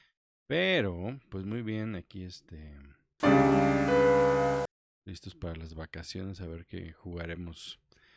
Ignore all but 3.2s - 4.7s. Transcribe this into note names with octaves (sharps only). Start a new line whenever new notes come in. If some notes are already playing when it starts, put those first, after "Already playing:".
C#2 C#3 G3 D4 D5
B4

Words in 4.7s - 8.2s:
listos para las vacaciones, a ver qué jugaremos.